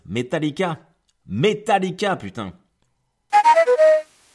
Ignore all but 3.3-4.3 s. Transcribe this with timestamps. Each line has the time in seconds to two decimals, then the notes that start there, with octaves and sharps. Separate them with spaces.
3.33 G#5
3.44 A#5
3.55 E5
3.66 B4
3.77 D#5